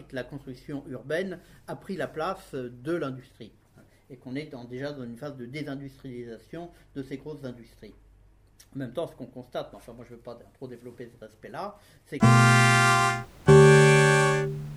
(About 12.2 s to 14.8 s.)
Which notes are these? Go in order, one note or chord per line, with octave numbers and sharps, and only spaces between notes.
B2 A3 F4 G4
D3 A3 D4 G4 C#5 G5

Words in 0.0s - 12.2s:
que la construction urbaine a pris la place de l'industrie. Et qu'on est déjà dans une phase de désindustrialisation de ces grosses industries. En même temps, ce qu'on constate, enfin moi je ne veux pas trop développer cet aspect-là, c'est